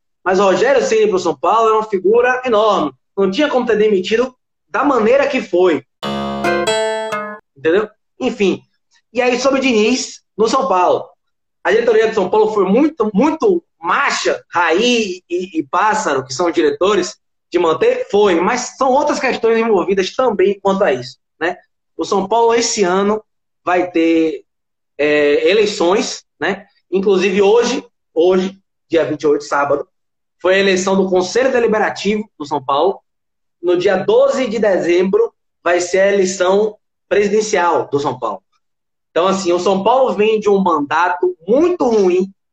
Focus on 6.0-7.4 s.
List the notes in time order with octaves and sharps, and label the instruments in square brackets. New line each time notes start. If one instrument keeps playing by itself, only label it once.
[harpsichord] C#2 C#3
[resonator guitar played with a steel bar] F4 B4 C5
[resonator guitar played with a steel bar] A3 [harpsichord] E5
[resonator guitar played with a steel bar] G#3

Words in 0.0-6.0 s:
Mas o Rogério Ceni para o São Paulo é uma figura enorme. Não tinha como ter demitido da maneira que foi,